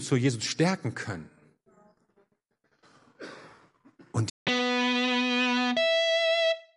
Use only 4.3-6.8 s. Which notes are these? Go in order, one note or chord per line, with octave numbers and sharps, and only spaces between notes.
B3
E5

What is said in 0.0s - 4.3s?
zu Jesus stärken können. Und